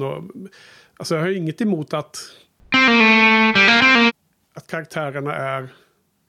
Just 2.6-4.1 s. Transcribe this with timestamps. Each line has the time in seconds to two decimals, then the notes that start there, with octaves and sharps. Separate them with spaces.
2.74 C4
2.88 A#3
3.00 A3
3.55 G3
3.68 A#3
3.82 C4
3.95 A#3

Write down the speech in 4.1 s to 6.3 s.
att karaktärerna är